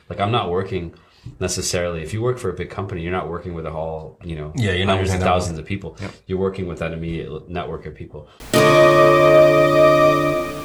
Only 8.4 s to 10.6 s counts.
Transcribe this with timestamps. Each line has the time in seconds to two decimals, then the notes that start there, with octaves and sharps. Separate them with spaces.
8.53 F2 D3 C#5 D#5 D6